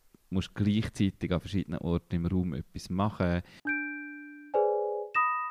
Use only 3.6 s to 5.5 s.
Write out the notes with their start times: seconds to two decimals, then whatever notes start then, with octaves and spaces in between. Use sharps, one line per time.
3.65 D4 G6 D7
4.54 G#4 B4 C5 D5 G#5
5.15 B5 D#6 A#6 E7